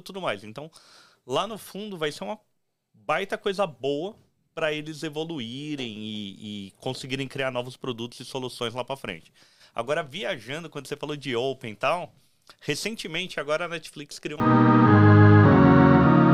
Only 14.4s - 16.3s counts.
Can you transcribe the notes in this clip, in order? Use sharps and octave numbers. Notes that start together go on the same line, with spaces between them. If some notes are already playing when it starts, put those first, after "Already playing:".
Already playing: B2 G3 A#3 D#4
G#2 D#3 G#3
E2 C#3 F#3 A#3 C#4
C#3 F3 A#3 D#4